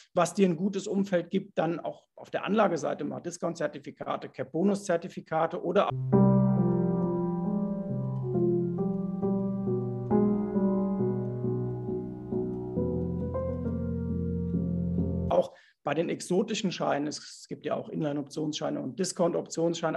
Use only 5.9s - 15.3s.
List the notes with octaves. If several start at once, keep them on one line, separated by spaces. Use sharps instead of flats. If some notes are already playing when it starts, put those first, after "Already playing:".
Already playing: C3
C2 G3 G4
F3
F3
G#3
C3
F#4
F3 G#3 F4
F3 G3 G4
B2 G3 G4
B2
B1 G#3 G#4
G3
B2
B1
B1
B1
F1 B3 B4
F1 B4
C5
B3 B4
F1 A#3 A#4
F2
F1
F1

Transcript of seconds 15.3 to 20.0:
auch bei den exotischen Scheinen. Es gibt ja auch Inline-Optionsscheine und Discount-Optionsscheine.